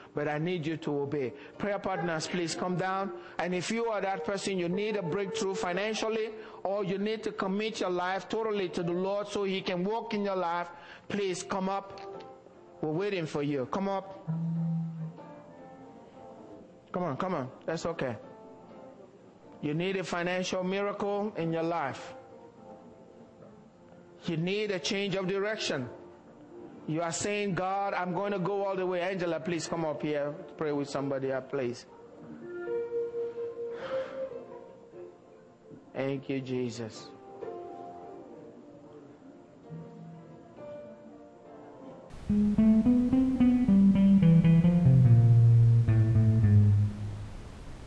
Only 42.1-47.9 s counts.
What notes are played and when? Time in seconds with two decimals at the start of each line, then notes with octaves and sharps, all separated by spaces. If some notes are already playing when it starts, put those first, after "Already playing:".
42.30 G#3
42.58 A3
42.86 B3
43.13 C4
43.40 B3
43.68 G3
43.95 G3
44.22 E3
44.44 E3
44.64 F3
44.85 C3
45.05 A#2
45.88 A2
46.15 A2
46.43 G#2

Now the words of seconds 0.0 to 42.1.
but I need you to obey. Prayer partners, please come down. And if you are that person, you need a breakthrough financially, or you need to commit your life totally to the Lord so He can walk in your life, please come up. We're waiting for you. Come up. Come on, come on. That's okay. You need a financial miracle in your life. You need a change of direction. You are saying, God, I'm going to go all the way. Angela, please come up here. Pray with somebody please. Thank you, Jesus.